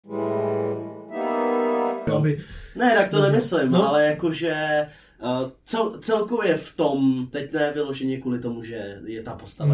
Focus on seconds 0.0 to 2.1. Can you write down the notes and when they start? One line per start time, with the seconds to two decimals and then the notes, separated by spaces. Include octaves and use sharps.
0.06 A2 E3 G3 G#3
1.11 G3 A#3 B3 D#4 E5